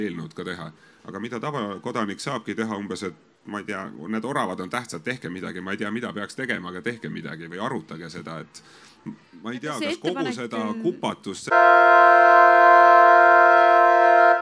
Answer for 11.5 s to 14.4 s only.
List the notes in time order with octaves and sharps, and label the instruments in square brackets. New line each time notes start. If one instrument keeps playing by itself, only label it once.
[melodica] F4 A#4 C5 E5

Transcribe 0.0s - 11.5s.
eelnõud ka teha. aga mida tavakodanik saabki teha umbes, et ma ei tea, need oravad on tähtsad, tehke midagi, ma ei tea, mida peaks tegema, aga tehke midagi või arutage seda, et ma ei tea, kas kogu seda kupatust